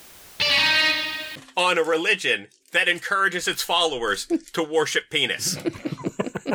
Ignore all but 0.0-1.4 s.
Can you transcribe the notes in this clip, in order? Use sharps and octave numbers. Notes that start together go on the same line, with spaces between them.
D5
C#4
D#4